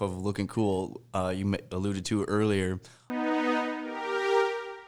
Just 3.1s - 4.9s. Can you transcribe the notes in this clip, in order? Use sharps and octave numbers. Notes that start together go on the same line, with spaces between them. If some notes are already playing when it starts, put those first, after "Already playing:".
Already playing: B3 D#4
G4 A#4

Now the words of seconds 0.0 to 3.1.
of looking cool. Uh, you alluded to earlier